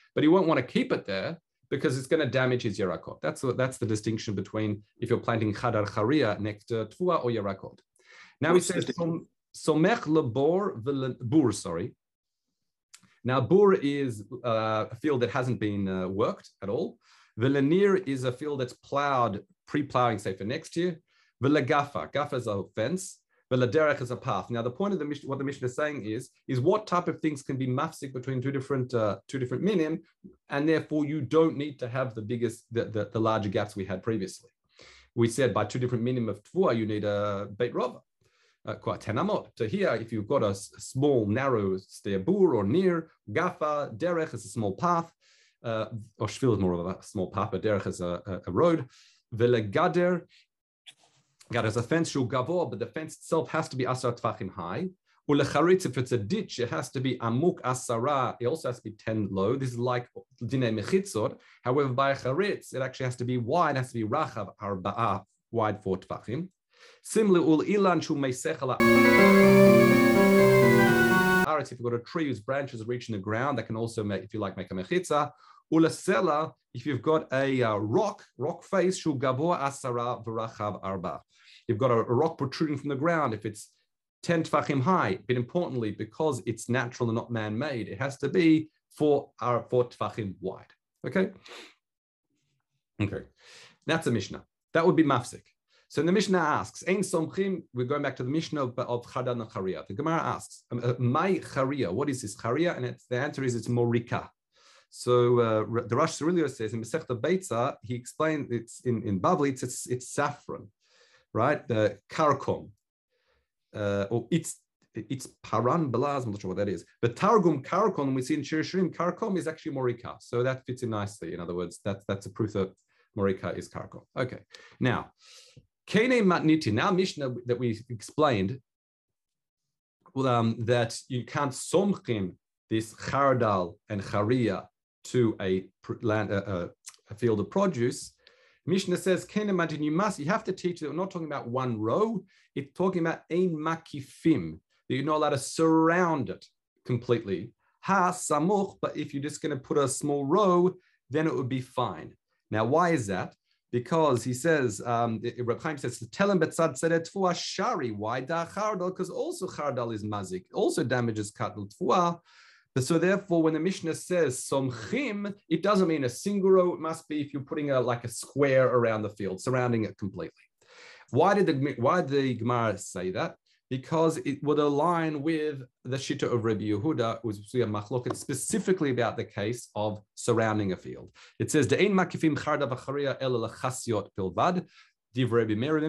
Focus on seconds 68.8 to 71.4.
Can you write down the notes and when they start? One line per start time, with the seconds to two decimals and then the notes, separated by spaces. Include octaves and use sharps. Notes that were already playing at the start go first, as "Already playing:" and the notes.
Already playing: A#2 C#5
68.96 C4
69.05 B4
69.17 G3 C5
69.30 C#5
69.42 C2 D5
69.66 A#2
69.79 C#5
69.91 C4
70.15 G3 C#5
70.31 C#5
70.38 C2 C5
70.62 A#2 B4
70.79 G4
70.87 D#2 F#4
71.11 F#3